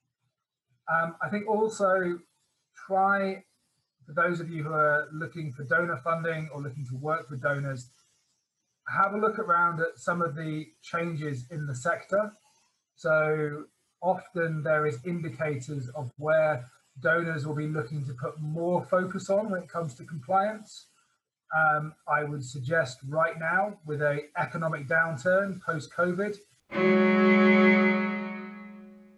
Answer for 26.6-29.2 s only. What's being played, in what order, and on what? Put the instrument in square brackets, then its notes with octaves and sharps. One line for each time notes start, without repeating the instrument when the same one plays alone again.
[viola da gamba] F#3 G#3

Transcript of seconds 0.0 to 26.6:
Um, I think also try for those of you who are looking for donor funding or looking to work with donors, have a look around at some of the changes in the sector. So often there is indicators of where donors will be looking to put more focus on when it comes to compliance. Um, I would suggest right now, with a economic downturn post COVID,